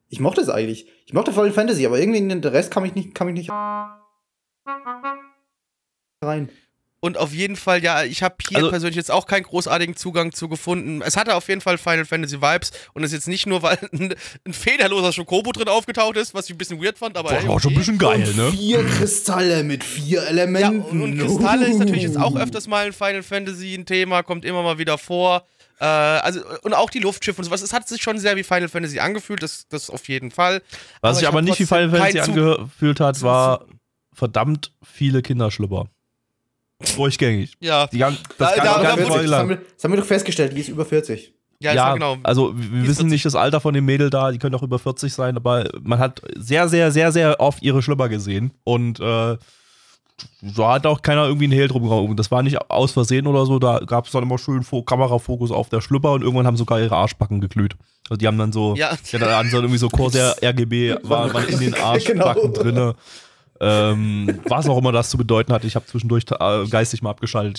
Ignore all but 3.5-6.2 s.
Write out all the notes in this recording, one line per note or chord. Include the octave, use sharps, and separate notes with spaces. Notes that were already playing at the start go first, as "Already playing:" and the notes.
Already playing: G#3
C#4
B3
C#4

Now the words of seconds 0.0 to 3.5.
Ich mochte es eigentlich. Ich mochte Final Fantasy, aber irgendwie in den Rest kam ich nicht, kam ich nicht